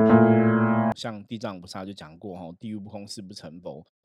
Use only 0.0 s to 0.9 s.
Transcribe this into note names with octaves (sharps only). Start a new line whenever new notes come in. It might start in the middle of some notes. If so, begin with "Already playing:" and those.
Already playing: A2
A#2